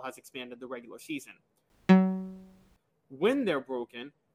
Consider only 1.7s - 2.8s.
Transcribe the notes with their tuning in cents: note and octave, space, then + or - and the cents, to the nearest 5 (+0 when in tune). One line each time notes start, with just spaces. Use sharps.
F#3 +30